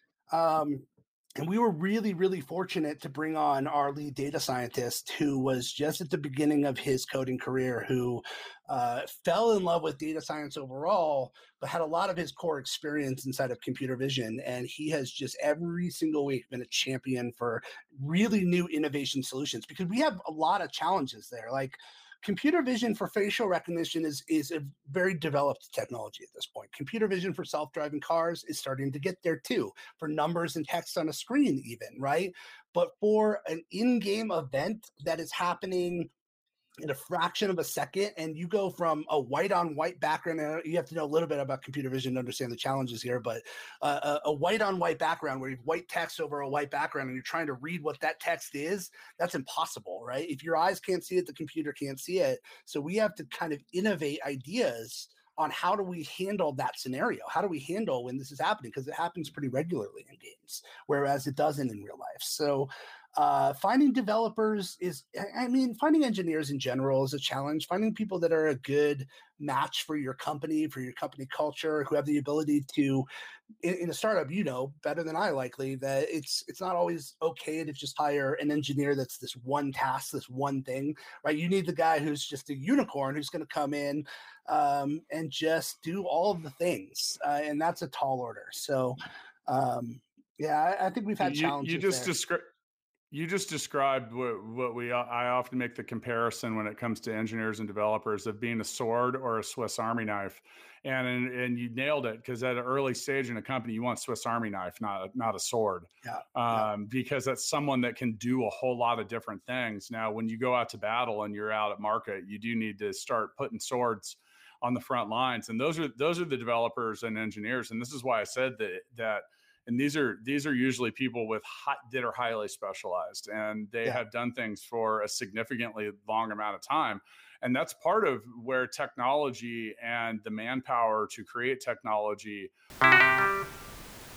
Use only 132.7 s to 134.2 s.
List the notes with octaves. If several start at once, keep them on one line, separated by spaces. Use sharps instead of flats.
C3 E4
F#4
C3 G4
G3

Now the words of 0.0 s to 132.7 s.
um, and we were really really fortunate to bring on our lead data scientist who was just at the beginning of his coding career who uh, fell in love with data science overall but had a lot of his core experience inside of computer vision and he has just every single week been a champion for really new innovation solutions because we have a lot of challenges there. Like computer vision for facial recognition is is a very developed technology at this point. Computer vision for self-driving cars is starting to get there too, for numbers and text on a screen even, right? But for an in-game event that is happening in a fraction of a second and you go from a white on white background and you have to know a little bit about computer vision to understand the challenges here but uh, a, a, white on white background where you have white text over a white background and you're trying to read what that text is that's impossible right? If your eyes can't see it the computer can't see it. So we have to kind of innovate ideas on how do we handle that scenario? How do we handle when this is happening? Because it happens pretty regularly in games whereas it doesn't in real life. So uh, finding developers is i mean finding engineers in general is a challenge. Finding people that are a good match for your company for your company culture who have the ability to in, in, a startup you know better than i likely that it's it's not always okay to just hire an engineer that's this one task this one thing right? You need the guy who's just a unicorn who's going to come in um, and just do all of the things uh, and that's a tall order. So um, yeah I, I, think we've had you, challenges you just described you just described what, what we I often make the comparison when it comes to engineers and developers of being a sword or a Swiss Army knife, and and, and you nailed it because at an early stage in a company you want Swiss Army knife, not not a sword, yeah, um, yeah. because that's someone that can do a whole lot of different things. Now, when you go out to battle and you're out at market, you do need to start putting swords on the front lines, and those are those are the developers and engineers, and this is why I said that that and these are these are usually people with high, that are highly specialized and they yeah. have done things for a significantly long amount of time and that's part of where technology and the manpower to create technology